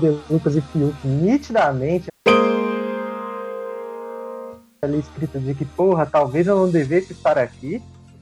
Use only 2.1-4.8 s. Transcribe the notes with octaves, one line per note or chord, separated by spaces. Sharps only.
G#3 A#3 C5 D#6 D7 G7